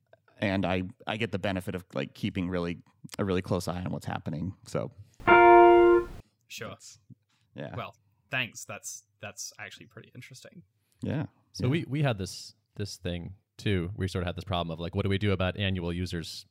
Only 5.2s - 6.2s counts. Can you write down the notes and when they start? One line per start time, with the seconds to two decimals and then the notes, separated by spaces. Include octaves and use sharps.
5.28 F4 A#4 F5